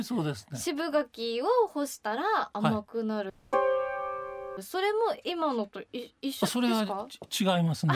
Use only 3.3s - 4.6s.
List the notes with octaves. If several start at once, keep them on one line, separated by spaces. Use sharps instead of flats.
G4 C5 C#5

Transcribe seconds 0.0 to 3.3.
そうですね。渋柿を干したら甘くなる。